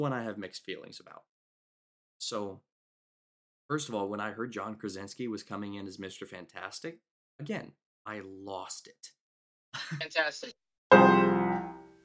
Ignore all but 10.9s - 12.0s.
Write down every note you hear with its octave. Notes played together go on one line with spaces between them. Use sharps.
C2 C3 F3 G#4 C5